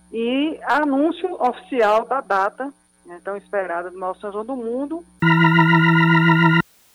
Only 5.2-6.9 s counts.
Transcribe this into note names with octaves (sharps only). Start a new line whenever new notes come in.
E3 A#5 B5 F6